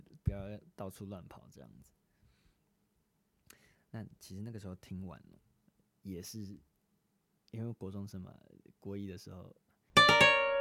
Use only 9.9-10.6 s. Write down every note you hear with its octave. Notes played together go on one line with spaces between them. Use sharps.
D5
A#4
C#5